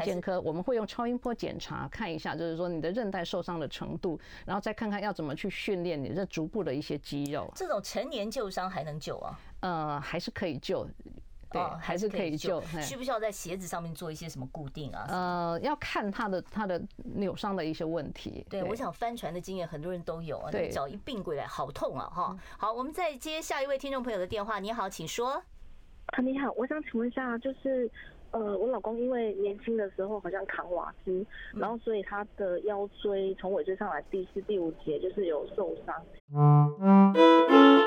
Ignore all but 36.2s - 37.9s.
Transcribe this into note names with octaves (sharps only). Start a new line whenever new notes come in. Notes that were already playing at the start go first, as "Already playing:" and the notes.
D3
G3
E4 B4
C#4 F4 A4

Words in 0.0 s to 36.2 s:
复健科，我们会用超音波检查看一下，就是说你的韧带受伤的程度，然后再看看要怎么去训练你这足部的一些肌肉。这种成年旧伤还能救啊？呃，还是可以救。对，还是可以救。需不需要在鞋子上面做一些什么固定啊？呃，要看他的他的扭伤的一些问题。对，我想帆船的经验很多人都有啊，那脚一并过来好痛啊！哈，好，我们再接下一位听众朋友的电话。你好，请说。啊，你好，我想请问一下，就是呃，我老公因为年轻的时候好像扛瓦斯，然后所以他的腰椎从尾椎上来第四、第五节就是有受伤，